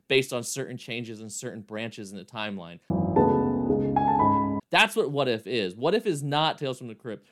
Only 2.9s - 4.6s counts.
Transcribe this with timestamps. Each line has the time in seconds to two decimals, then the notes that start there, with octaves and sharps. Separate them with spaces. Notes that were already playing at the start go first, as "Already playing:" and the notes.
Already playing: G#1 F#2 E3
3.16 D2 C#3 G#3 B3 A5
3.68 C#2 C#3 G#3
3.96 G#5
4.08 A5
4.19 G#2 G#3 C#4 B5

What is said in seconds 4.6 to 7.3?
That's what What If is. What If is not Tales from the Crypt.